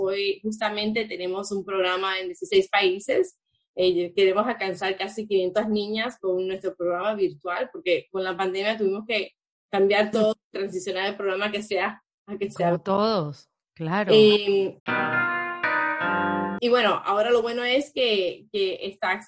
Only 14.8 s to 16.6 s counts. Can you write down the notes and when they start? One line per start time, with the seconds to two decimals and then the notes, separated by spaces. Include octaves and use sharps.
14.88 B2 D#3 G3 B3
15.13 F4
15.63 D#4 B4 D5
16.01 G2 F3